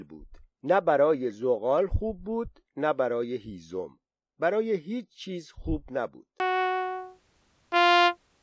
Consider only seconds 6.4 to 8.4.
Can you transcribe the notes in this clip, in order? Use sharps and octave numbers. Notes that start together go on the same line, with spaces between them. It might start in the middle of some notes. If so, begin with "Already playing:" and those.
Already playing: F#4
F4